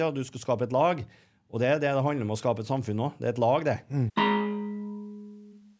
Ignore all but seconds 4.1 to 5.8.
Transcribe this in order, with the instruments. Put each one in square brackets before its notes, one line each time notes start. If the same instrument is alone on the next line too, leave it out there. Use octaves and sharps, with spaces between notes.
[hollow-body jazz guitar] G#3 A#5 B5